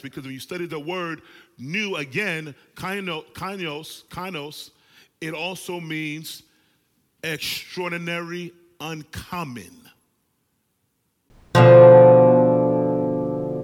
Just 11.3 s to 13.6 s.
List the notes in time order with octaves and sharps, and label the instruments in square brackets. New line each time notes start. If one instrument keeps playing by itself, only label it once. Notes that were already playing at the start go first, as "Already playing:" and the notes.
[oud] B2 D3 F3